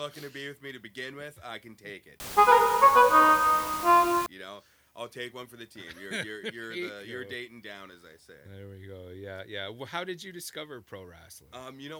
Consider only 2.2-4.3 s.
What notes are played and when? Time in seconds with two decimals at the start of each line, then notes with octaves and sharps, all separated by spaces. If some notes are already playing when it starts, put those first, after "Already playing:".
2.38 G#4
2.48 B4
2.52 A#4
2.82 C#5
2.96 B4
3.12 D#4
3.85 F4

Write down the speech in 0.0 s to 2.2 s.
looking to be with me to begin with. I can take it.